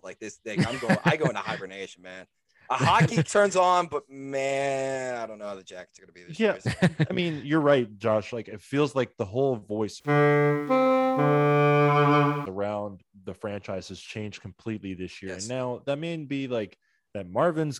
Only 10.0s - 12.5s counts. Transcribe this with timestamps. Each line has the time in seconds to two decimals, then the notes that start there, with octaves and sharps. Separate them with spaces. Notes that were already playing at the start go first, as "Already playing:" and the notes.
10.07 D3
10.70 C4
11.18 D3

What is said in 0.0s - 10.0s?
Like this thing, I'm going. I go into hibernation, man. A hockey turns on, but man, I don't know how the Jackets are going to be this Yeah. year. I mean, you're right, Josh. Like it feels like the whole voice